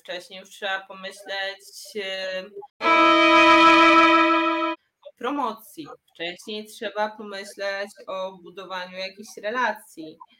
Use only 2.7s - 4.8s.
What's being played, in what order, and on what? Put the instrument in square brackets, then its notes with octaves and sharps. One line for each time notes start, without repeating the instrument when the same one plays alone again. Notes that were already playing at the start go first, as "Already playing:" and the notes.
[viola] E4 D#5